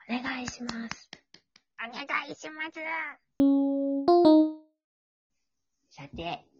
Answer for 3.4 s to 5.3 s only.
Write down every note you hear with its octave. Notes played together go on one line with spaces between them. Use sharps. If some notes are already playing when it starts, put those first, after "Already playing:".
Already playing: C#4
F4
D#4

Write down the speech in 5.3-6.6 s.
さて、